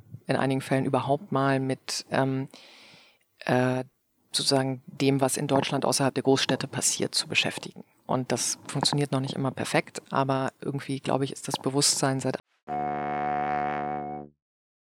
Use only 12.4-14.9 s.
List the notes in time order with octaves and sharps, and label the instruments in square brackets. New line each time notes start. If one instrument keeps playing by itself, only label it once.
[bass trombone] D2 [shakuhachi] F#5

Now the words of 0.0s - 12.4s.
in einigen Fällen überhaupt mal mit ähm, äh, sozusagen dem, was in Deutschland außerhalb der Großstädte passiert, zu beschäftigen. Und das funktioniert noch nicht immer perfekt, aber irgendwie, glaube ich, ist das Bewusstsein seit